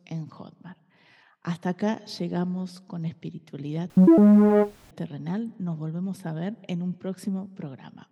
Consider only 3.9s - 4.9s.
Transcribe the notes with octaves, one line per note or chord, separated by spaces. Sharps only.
F#3
E4
G#3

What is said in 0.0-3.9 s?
en Hotmart. Hasta acá llegamos con espiritualidad